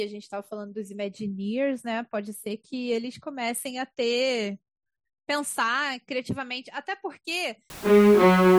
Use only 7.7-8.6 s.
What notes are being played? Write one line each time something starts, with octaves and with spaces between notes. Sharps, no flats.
G#3
F#3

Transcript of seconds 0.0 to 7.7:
a gente estava falando dos Imagineers, né? Pode ser que eles comecem a ter pensar criativamente, até porque